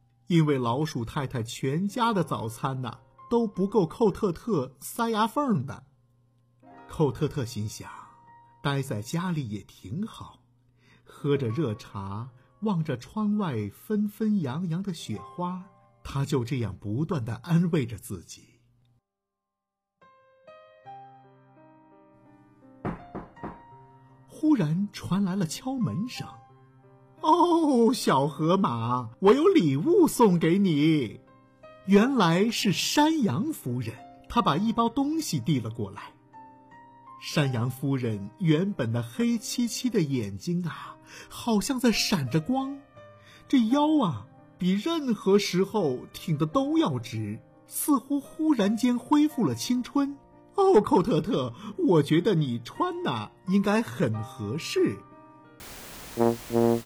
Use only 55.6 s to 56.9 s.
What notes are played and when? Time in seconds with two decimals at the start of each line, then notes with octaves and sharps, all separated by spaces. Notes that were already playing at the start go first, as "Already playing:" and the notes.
56.18 A#2
56.52 A#2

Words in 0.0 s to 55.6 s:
因为老鼠太太全家的早餐呐都不够寇特特塞牙缝的。寇特特心想，待在家里也挺好，喝着热茶，望着窗外纷纷扬扬的雪花，他就这样不断的安慰着自己。忽然传来了敲门声，“哦，小河马，我有礼物送给你。”原来是山羊夫人，她把一包东西递了过来。山羊夫人原本那黑漆漆的眼睛啊，好像在闪着光，这腰啊，比任何时候挺的都要直，似乎忽然间恢复了青春。哦，寇特特，我觉得你穿呐应该很合适。